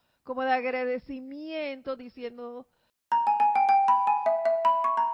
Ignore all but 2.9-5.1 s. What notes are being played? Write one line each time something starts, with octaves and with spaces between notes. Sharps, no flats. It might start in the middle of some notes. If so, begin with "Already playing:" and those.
A#5
G#5
G#5
G5
G5
B5
G#5
E5
E5
B5
C#6
A#5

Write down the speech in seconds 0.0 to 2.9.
como de agradecimiento diciendo